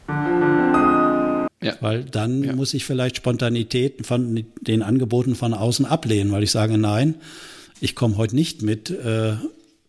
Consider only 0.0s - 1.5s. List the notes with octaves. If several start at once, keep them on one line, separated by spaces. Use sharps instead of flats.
D3
F3
D3
C4
G#3 D#6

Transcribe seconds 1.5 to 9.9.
Ja. Weil dann ja. muss ich vielleicht Spontanität von den Angeboten von außen ablehnen, weil ich sage, nein, ich komme heute nicht mit äh,